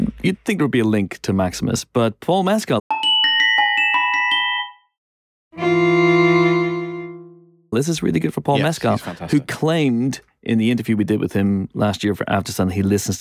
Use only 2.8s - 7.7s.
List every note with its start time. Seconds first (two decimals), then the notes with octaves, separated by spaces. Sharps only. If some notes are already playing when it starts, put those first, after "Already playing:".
2.91 A5
3.03 F#7
3.24 A#6
3.40 B6
3.58 G#5
3.77 E7
3.94 B5
4.14 B6
4.31 G7
5.57 E3 F4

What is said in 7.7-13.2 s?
This is really good for Paul Yes, Mescal, who claimed in the interview we did with him last year for Aftersun he listens